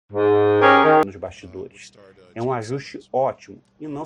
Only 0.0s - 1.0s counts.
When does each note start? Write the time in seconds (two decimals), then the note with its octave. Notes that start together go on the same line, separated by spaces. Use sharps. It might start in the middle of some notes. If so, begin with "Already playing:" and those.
0.13 G#2
0.61 C#4 G4 G#4 A#4
0.84 D#3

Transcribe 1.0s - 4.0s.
nos bastidores. É um ajuste ótimo e não